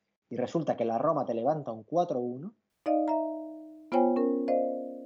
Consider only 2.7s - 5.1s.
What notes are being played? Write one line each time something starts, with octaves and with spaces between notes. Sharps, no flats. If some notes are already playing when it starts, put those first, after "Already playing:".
D#4 D5 D#5 F5
E5 A#5
B3 F4 C5 C#5 G5 G#5
C#4 A#4
C5 D5 D#5 F5